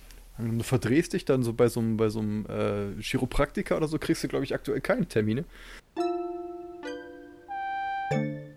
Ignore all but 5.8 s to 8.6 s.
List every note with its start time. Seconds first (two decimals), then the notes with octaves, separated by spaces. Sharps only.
5.97 E4 F4 F5 A5 E6
6.83 D4 B4 G6
7.50 G5
8.11 D3 A3 D4 C5 A6 C#7